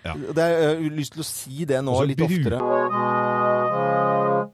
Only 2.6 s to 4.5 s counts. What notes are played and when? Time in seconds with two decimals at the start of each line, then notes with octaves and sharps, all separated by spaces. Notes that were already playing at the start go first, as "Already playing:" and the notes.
Already playing: B2 G#3
2.70 C#5
2.89 B2 G#3 D#5
3.66 C#3 F3 G#3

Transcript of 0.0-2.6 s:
Ja, ja. Det er, jeg har lyst til å si det nå Og så litt oftere.